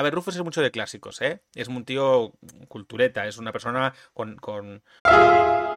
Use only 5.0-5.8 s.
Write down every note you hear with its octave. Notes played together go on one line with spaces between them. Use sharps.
F4 G#4 E5 F5